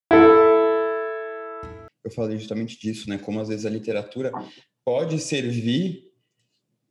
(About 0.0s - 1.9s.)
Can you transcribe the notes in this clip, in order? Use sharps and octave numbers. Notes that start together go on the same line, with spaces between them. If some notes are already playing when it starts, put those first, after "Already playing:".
E4 A4